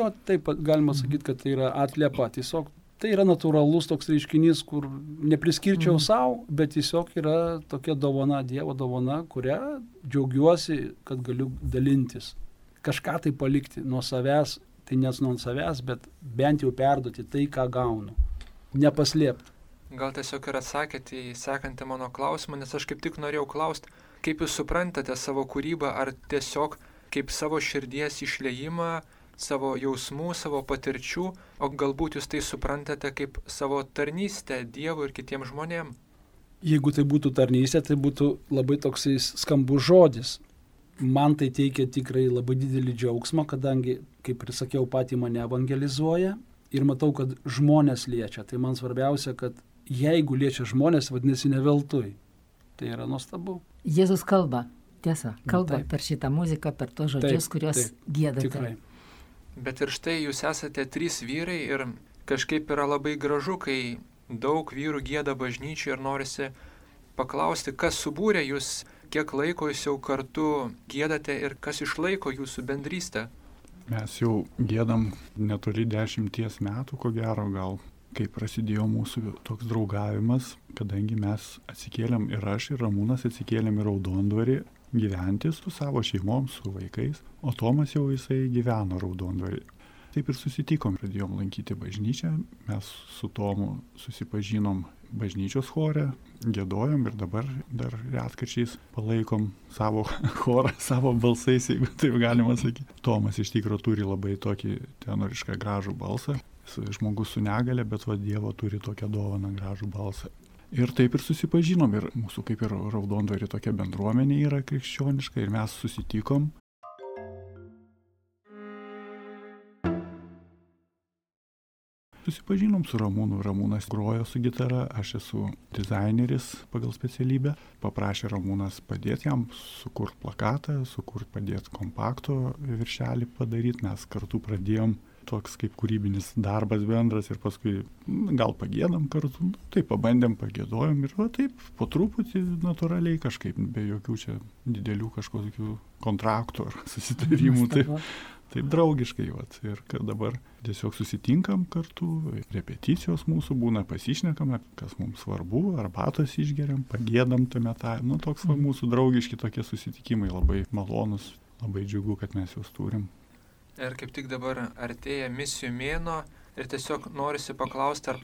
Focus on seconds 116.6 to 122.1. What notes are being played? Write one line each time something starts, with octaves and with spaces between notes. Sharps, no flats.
D#5 F5 C6 D6 D#6
G4 C5 D5 A#5
F#2 A3 E5 F5 G#6
F4
G#3 C4
F2 E4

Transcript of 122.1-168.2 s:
susipažinom su Ramūnu, Ramūnas grojo su gitara, aš esu dizaineris pagal specialybę, paprašė Ramūnas padėti jam sukurti plakatą, sukurti padėti kompakto viršelį padaryti, mes kartu pradėjom toks kaip kūrybinis darbas bendras ir paskui gal pagėdam kartu, nu, tai pabandėm, pagėdojom ir va taip po truputį natūraliai kažkaip, be jokių čia didelių kažkokių kontraktų ar susitarimų, taip, taip draugiškai, vat, ir kad dabar tiesiog susitinkam kartu, repeticijos mūsų būna, pasišnekam, kas mums svarbu, arbatos išgeriam, pagėdam tame tą, nu toks va, mūsų draugiški tokie susitikimai labai malonus, labai džiugu, kad mes juos turim. Ir kaip tik dabar artėja misijų mėno ir tiesiog norisi paklausti, ar,